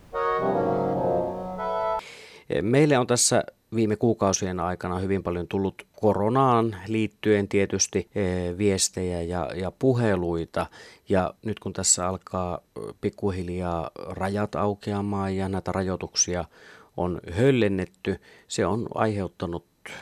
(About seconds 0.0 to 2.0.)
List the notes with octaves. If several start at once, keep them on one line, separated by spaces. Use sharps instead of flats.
F#4 A#4 C#5 D#5 F#5
G2 C3 F3 G3
G#2 C#3 F#3 A#3 C#4
F#2 B2 F3 F#3
F#3
A4 B4 E5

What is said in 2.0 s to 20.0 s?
Meille on tässä viime kuukausien aikana hyvin paljon tullut koronaan liittyen tietysti eh, viestejä ja, ja puheluita. Ja nyt kun tässä alkaa pikkuhiljaa rajat aukeamaan ja näitä rajoituksia on höllennetty, se on aiheuttanut